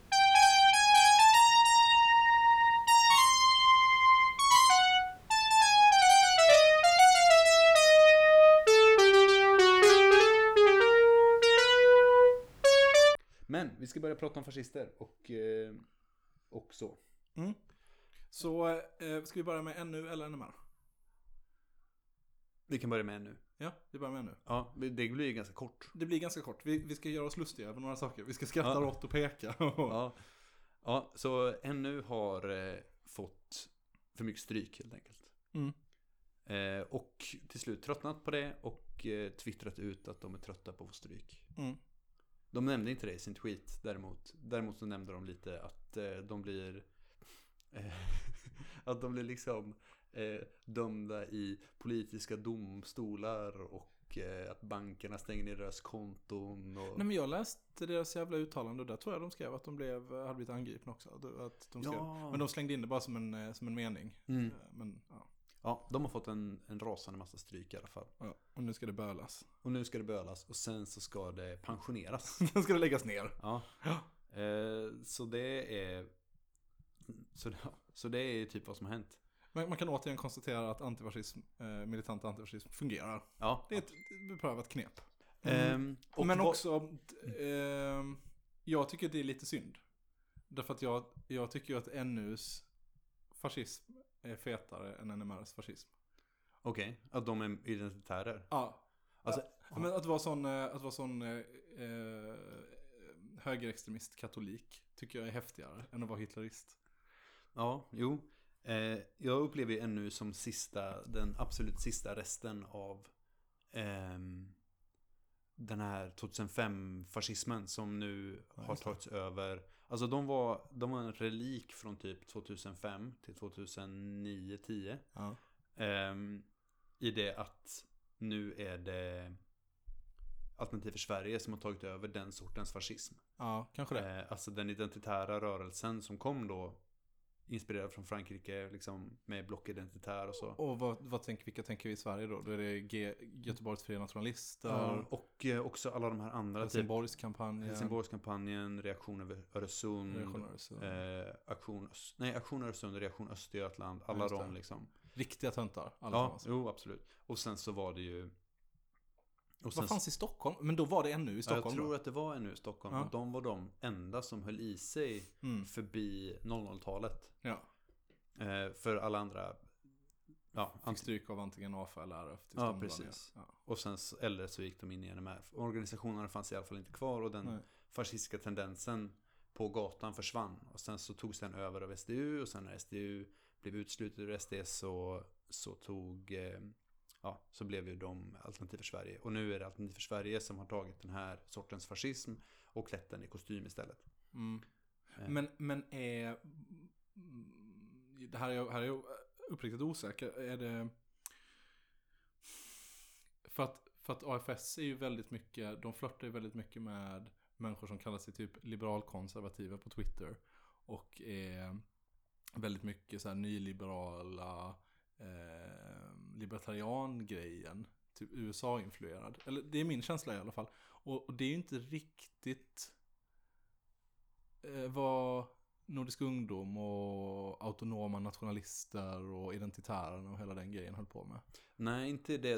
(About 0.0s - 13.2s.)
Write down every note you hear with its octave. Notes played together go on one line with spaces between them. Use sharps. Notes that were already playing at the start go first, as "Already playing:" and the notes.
G5
G#5
G5
G#5
G5
G#5
A5
A#5
A#5
A#5
C#6
C6
C#6
B5
C6
F#5
A5
A5
G#5
G5
F#5
G5
F#5
E5
D5
D#5
F5
F#5
F5
E5
E5
D#5
A4
G4
G4
G4
F#4
G#4
G4
G#4
A4
G#4
G4
A#4
A#4
B4
C#5
D5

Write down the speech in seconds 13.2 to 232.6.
Men vi ska börja prata om fascister och, eh, och så. Mm. Så eh, ska vi börja med NU eller NMR? Vi kan börja med en nu. Ja, vi börjar med NU. Ja, det blir ju ganska kort. Det blir ganska kort. Vi, vi ska göra oss lustiga över några saker. Vi ska skratta Ja. rått och peka. Ja, ja så NU har eh, fått för mycket stryk helt enkelt. Mm. Eh, och till slut tröttnat på det och eh, twittrat ut att de är trötta på att få stryk. Mm. De nämnde inte det i sin tweet däremot. Däremot så nämnde de lite att eh, de blir att de blir liksom eh, dömda i politiska domstolar och eh, att bankerna stänger ner deras konton. Och... Nej men jag läste deras jävla uttalande och där tror jag de skrev att de blev, hade blivit angripna också. Att de skrev, Ja. Men de slängde in det bara som en, eh, som en mening. Mm. Eh, Men ja, Ja, de har fått en, en rasande massa stryk i alla fall. ja, och nu ska det bölas. Och nu ska det bölas och sen så ska det pensioneras. Sen ska det läggas ner. Ja. Eh, så det är så, så det är typ vad som har hänt. Men man kan återigen konstatera att antifascism, eh, militant antifascism fungerar. Ja. Det är ett beprövat knep. Ehm, och Men också, eh, jag tycker det är lite synd. Därför att jag, jag tycker ju att NUs fascism är fetare än NMRs fascism. Okej, att de är identitärer. Ja. Alltså, Ja, men att vara sån, eh, att vara sån eh, eh, högerextremist katolik tycker jag är häftigare än att vara hitlerist. Ja, jo. Eh, jag upplever ju ännu som sista, den absolut sista resten av ehm, den här 2005-fascismen som nu har just det. tagits över. Alltså de var, de var en relik från typ 2005 till 2009-10. Ja. Ehm, I det att nu är det Alternativ för Sverige som har tagit över den sortens fascism. ja, kanske det. Eh, alltså den identitära rörelsen som kom då inspirerad från Frankrike liksom med blockidentitär och så. Och vad, vad tänker, vilka tänker vi i Sverige då? Då är det G, Göteborgs Fria Nationalister, Ja, och eh, också alla de här andra typ Helsingborgskampanjen. Helsingborgskampanjen, Reaktion över Öresund, Reaktion Öresund. Eh, aktion, Öst- nej, Aktion Öresund, Reaktion Östergötland, alla de liksom. Riktiga töntar. Alla ja, jo absolut. Och sen så var det ju... Och sen, Vad fanns i Stockholm? Men då var det ännu i ja, Stockholm jag tror då? att det var ännu i Stockholm. Ja. Och de var de enda som höll i sig Mm. förbi 00-talet. Ja. Eh, för alla andra... Ja, Fick stryk av antingen AFA eller RF. Ja, precis. Ja. och sen eller så gick de in i NMR. Organisationerna fanns i alla fall inte kvar och den Nej. fascistiska tendensen på gatan försvann. Och sen så togs den över av SDU och sen när SDU blev utslutet ur SD så, så tog eh, Ja, så blev ju de Alternativ för Sverige. Och nu är det Alternativ för Sverige som har tagit den här sortens fascism och klätt den i kostym istället. Mm. Eh. Men, men är... Det här är, jag- här är jag uppriktigt osäker. Är det... För att, för att AFS är ju väldigt mycket, de flörtar ju väldigt mycket med människor som kallar sig typ liberalkonservativa på Twitter. Och är väldigt mycket så nyliberala, eh, libertarian-grejen. Typ USA-influerad. Eller det är min känsla i alla fall. Och, och det är ju inte riktigt eh, vad Nordisk ungdom och autonoma nationalister och identitärerna och hela den grejen höll på med. Nej, inte det.